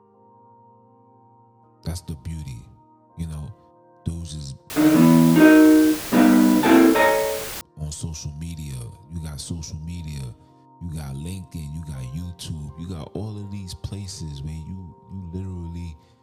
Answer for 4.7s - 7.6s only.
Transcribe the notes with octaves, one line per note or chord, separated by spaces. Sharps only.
D3 D#3 D4 D#4
E3 B3
D#4 F#4 A#4 D#5
C#3 G3 B3 D#4 G4 B4
A#3 C4 E4 A4 G5 A5
A4 C#5 D#5 G#5 A#5